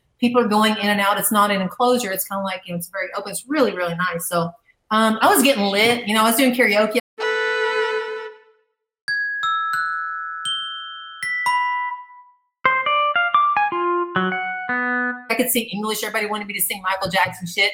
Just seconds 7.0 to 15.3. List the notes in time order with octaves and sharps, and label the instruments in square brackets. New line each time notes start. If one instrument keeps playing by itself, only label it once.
[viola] A4 [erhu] B4
[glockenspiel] G#6
E6
F#6
G7
B6
B5
[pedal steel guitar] C5
D5
F5
D6
G#5
F4
F#3
F#5
B3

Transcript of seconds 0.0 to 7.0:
people are going in and out. It's not an enclosure. It's kind of like you know, it's very open. It's really, really nice. So. Um, I was getting lit, you know. I was doing karaoke.